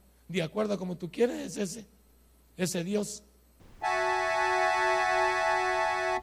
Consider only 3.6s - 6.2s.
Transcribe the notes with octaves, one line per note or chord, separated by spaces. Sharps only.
F#4 E5 F#5 G#5 A5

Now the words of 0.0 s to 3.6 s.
de acuerdo a como tú quieres es ese, ese Dios